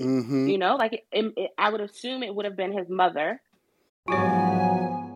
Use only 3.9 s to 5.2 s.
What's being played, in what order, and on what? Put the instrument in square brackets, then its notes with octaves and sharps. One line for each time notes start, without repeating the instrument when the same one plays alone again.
[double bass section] G#2 B3 [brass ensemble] F3 F#3 [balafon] F4 G4 C#5 [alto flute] G#5